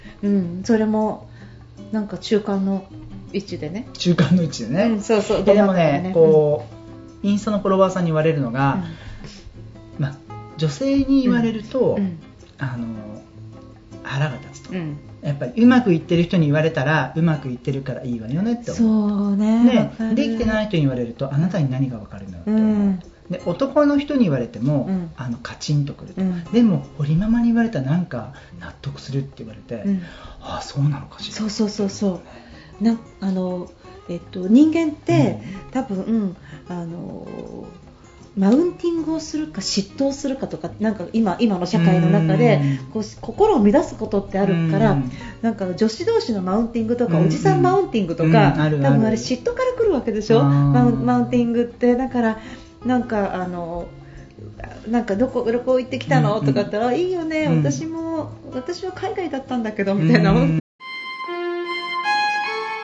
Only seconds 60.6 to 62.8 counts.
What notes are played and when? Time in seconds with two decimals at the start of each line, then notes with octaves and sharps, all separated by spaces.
60.83 C6
61.27 F4
61.67 C6
62.05 G#5
62.46 A4 C#6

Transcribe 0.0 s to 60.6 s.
うん。それもなんか中間の位置でね。中間の位置でね、うんそうそう。でもねこうインスタのフォロワーさんに言われるのが、まあ、女性に言われると、うん。あの腹が立つと、うん。うんやっぱりうまくいってる人に言われたらうまくいってるからいいわよねって思う。そうね。ね。できてない人に言われるとあなたに何が分かるのよってう思う、ん。で男の人に言われても、うん。あのカチンとくると、うん。でも堀ママに言われたらなんか納得するって言われて、うん。ああそうなのかしら。そうそうそうそうなんあの、えっと、人間って、多分、うんあのマウンティングをするか嫉妬をするかとかなんか今今の社会の中でうん。こう心を乱すことってあるからうん。なんか女子同士のマウンティングとかうん。おじさんマウンティングとうん。か多分あれ嫉妬から来るわけでしょ？マウンティングってだからなんかあのなんかどこどこ行ってきたの、うん。とかって言ったらいいよね、うん。私も私は海外だったんだけどみたいな、うん。